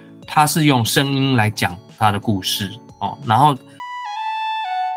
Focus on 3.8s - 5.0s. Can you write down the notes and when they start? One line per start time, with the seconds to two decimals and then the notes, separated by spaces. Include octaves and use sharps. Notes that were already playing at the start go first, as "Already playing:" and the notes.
Already playing: B5
4.05 G#5
4.16 A5
4.65 F#5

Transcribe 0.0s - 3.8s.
他是用声音来讲他的故事哦，然后